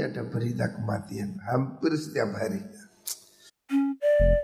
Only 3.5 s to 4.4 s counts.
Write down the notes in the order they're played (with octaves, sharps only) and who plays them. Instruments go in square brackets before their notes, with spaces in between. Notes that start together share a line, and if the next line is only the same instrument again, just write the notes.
[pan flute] C#4
D5
[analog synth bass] F1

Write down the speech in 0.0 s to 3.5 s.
ada berita kematian. Hampir setiap hari.